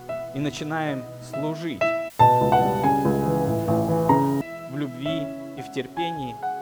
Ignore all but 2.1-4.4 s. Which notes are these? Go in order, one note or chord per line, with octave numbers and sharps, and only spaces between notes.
B2 A5
C#2
F#5
G3
C#3 G#5
C#2
E3
A2
A1
E3
C#3 A#5